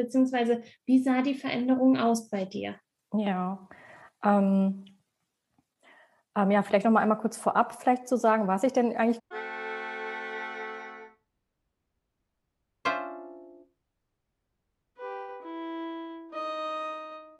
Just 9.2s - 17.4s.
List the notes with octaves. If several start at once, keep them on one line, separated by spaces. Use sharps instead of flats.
A3 C4 F#4 A4
C#4 D4 F4 C5 E5
G4 B4
E4
D#4 D#5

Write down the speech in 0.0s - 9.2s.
Beziehungsweise, wie sah die Veränderung aus bei dir? Ja, ähm, ähm, ja, vielleicht noch mal einmal kurz vorab vielleicht zu sagen, was ich denn eigentlich